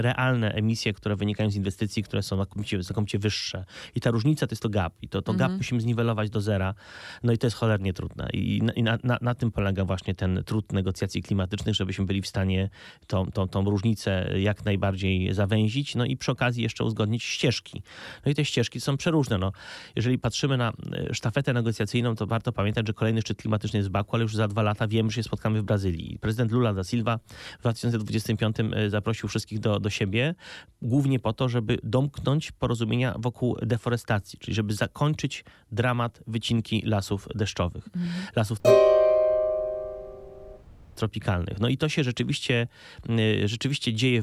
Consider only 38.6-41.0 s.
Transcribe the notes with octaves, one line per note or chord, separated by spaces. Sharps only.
F#4 G4 A#4 C5 D5 D#5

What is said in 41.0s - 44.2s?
tropikalnych. No i to się rzeczywiście, e, rzeczywiście dzieje